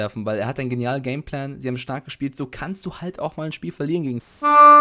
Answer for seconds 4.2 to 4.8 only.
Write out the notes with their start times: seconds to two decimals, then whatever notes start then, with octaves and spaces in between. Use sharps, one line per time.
4.43 D4